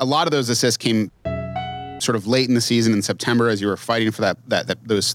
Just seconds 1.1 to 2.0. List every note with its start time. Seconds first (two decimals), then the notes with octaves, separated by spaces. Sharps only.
1.25 E2 B2 F#3 C#4 G#4 E5
1.56 F#5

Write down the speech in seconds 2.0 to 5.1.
sort of late in the season in September as you were fighting for that that that those